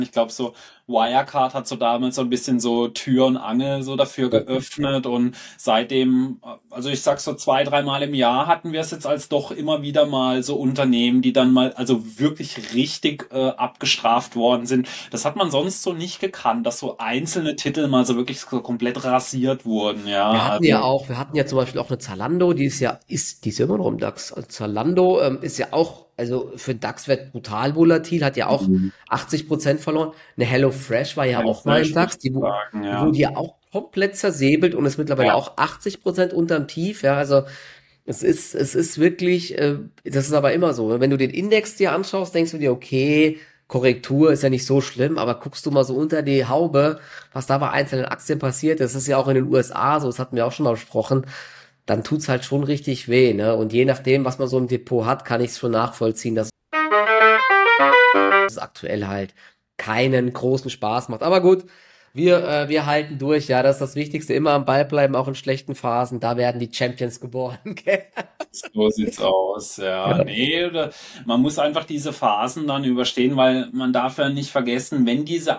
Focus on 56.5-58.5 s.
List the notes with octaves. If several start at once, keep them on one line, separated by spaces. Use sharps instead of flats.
D#4
G#3
A3
A3
C5
G4
A#4
C#3
B4
G2
G3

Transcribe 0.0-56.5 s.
Ich glaube, so Wirecard hat so damals so ein bisschen so Tür und Angel so dafür geöffnet und seitdem, also ich sag so zwei, dreimal im Jahr hatten wir es jetzt als doch immer wieder mal so Unternehmen, die dann mal also wirklich richtig äh, abgestraft worden sind. Das hat man sonst so nicht gekannt, dass so einzelne Titel mal so wirklich so komplett rasiert wurden, ja. Wir hatten also, ja auch, wir hatten ja zum Beispiel auch eine Zalando, die ist ja, ist, die ist ja immer noch im DAX. Also Zalando ähm, ist ja auch also für den DAX-Wert brutal volatil, hat ja auch mhm. 80 Prozent verloren. Eine Hello Fresh war ja Hello auch mal im DAX, die, sagen, ja. wurde ja auch komplett zersäbelt und ist mittlerweile ja. auch 80 Prozent unterm Tief. Ja, also es ist, es ist wirklich, äh, das ist aber immer so. Wenn du den Index dir anschaust, denkst du dir, okay, Korrektur ist ja nicht so schlimm, aber guckst du mal so unter die Haube, was da bei einzelnen Aktien passiert, das ist ja auch in den USA so, das hatten wir auch schon mal besprochen dann tut's halt schon richtig weh, ne? Und je nachdem, was man so im Depot hat, kann ich es schon nachvollziehen, dass